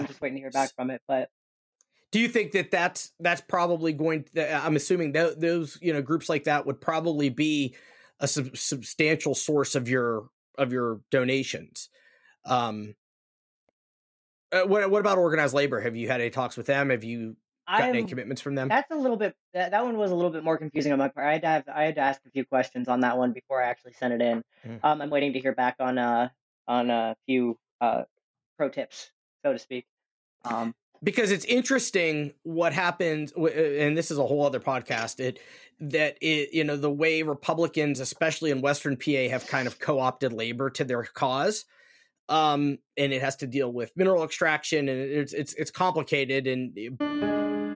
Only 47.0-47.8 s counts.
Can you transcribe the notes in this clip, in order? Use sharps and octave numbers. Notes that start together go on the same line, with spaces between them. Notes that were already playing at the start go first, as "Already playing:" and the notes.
Already playing: D4
G#3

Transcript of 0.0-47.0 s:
I'm just waiting to hear back from it. But Do you think that that's that's probably going? To, I'm assuming that those you know groups like that would probably be a sub- substantial source of your of your donations. Um, uh, what what about organized labor? Have you had any talks with them? Have you gotten any I'm commitments from them? that's a little bit that, that one was a little bit more confusing on my part. I had to have I had to ask a few questions on that one before I actually sent it in. Mm. Um, I'm waiting to hear back on uh on a few uh pro tips, so to speak. Um, because it's interesting what happens uh, and this is a whole other podcast it that it you know the way republicans especially in western pa have kind of co-opted labor to their cause um and it has to deal with mineral extraction and it's it's it's complicated and